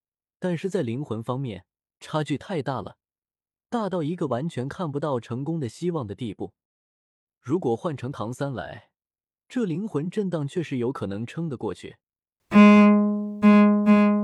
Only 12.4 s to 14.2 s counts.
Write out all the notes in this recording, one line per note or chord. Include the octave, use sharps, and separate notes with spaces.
G#3
G#3
G#3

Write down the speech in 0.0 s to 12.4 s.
但是在灵魂方面差距太大了，大到一个完全看不到成功的希望的地步。如果换成唐三来，这灵魂震荡却是有可能撑得过去。